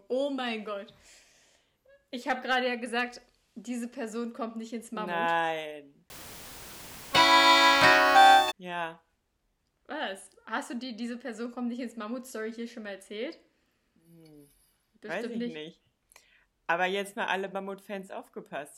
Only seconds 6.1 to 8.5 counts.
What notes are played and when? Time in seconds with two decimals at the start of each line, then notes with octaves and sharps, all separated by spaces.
7.15 C#4 E4 F#5 B5
7.81 D#4 F#4
8.15 G5 A5